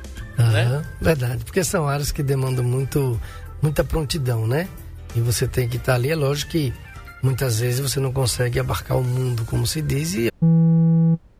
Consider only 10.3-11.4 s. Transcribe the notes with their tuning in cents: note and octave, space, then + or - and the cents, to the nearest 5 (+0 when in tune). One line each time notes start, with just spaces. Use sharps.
E3 -5